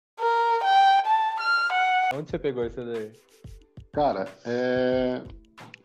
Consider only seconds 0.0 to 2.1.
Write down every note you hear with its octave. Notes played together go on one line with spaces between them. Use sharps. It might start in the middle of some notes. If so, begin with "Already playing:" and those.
A#4
G5
A5
F6
F#5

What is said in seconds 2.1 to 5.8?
Onde você pegou essa ideia? Cara, é...